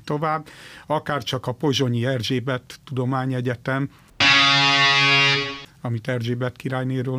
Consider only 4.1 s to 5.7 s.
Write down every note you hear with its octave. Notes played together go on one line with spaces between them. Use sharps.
C#3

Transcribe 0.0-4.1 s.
tovább, akár csak a Pozsonyi Erzsébet Tudományegyetem,